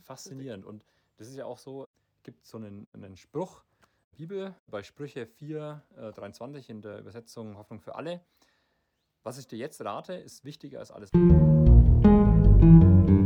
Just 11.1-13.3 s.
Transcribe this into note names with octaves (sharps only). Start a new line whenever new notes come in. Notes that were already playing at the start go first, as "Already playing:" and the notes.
F3
D#2
A#1
D#1
G#3
A1
G1
E3
F#2
G2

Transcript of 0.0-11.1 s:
Mhm, faszinierend. Und das ist ja auch so, gibt so einen, einen Spruch, Bibel, bei Sprüche 4, äh, 23 in der Übersetzung Hoffnung für alle. Was ich dir jetzt rate, ist wichtiger als alles